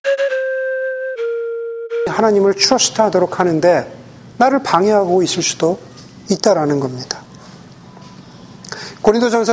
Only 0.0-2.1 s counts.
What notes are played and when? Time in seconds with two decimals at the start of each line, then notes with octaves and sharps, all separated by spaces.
0.05 C#5
0.18 C#5
0.30 C5
1.17 A#4
1.90 A#4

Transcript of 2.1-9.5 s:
하나님을 트러스트 하도록 하는데 나를 방해하고 있을 수도 있다라는 겁니다. 고린도전서